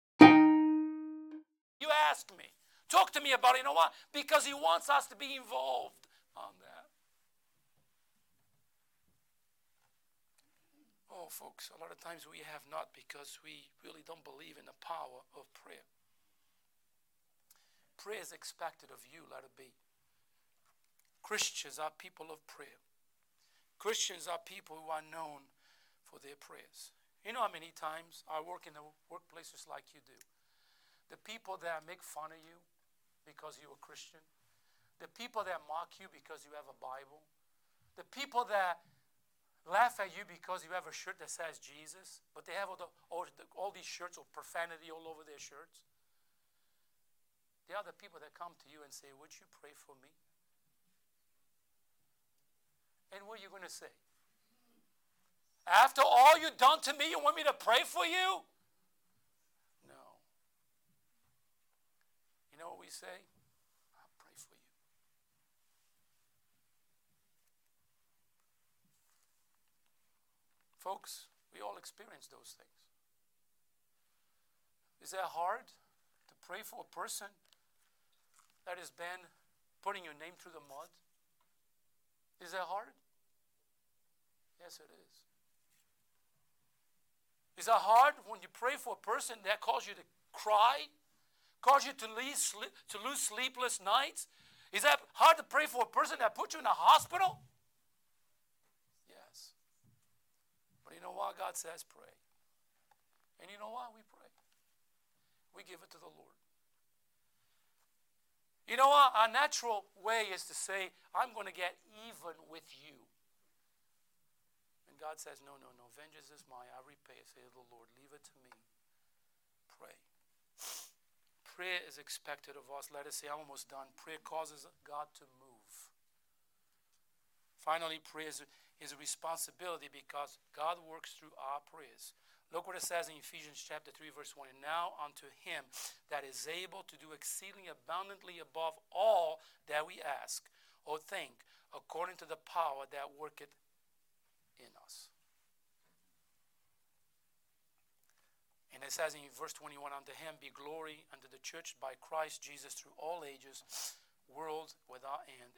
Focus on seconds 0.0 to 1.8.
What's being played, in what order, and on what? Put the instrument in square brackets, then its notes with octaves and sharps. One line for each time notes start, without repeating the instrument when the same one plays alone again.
[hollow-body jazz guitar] D#4 G5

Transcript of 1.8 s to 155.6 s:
You ask me. Talk to me about it. You know what? Because he wants us to be involved on that. Oh, folks, a lot of times we have not because we really don't believe in the power of prayer. Prayer is expected of you, let it be. Christians are people of prayer. Christians are people who are known for their prayers. You know how many times I work in the workplaces like you do? The people that make fun of you because you're a Christian, the people that mock you because you have a Bible, the people that laugh at you because you have a shirt that says Jesus, but they have all, the, all, the, all these shirts of profanity all over their shirts. They are the people that come to you and say, Would you pray for me? And what are you going to say? After all you've done to me, you want me to pray for you? No. You know what we say? Folks, we all experience those things. Is that hard to pray for a person that has been putting your name through the mud? Is that hard? Yes, it is. Is that hard when you pray for a person that caused you to cry, caused you to lose, to lose sleepless nights? Is that hard to pray for a person that put you in a hospital? But you know what? God says pray. And you know what? We pray. We give it to the Lord. You know what? Our natural way is to say, I'm going to get even with you. And God says, No, no, no. Vengeance is mine. I repay. Say to the Lord, leave it to me. Pray. Prayer is expected of us. Let us say, I'm almost done. Prayer causes God to move. Finally, prayer is, is a responsibility because God works through our prayers. Look what it says in Ephesians chapter 3, verse 1. And now unto him that is able to do exceedingly abundantly above all that we ask or think, according to the power that worketh in us. And it says in verse 21 Unto him be glory unto the church by Christ Jesus through all ages, world without end.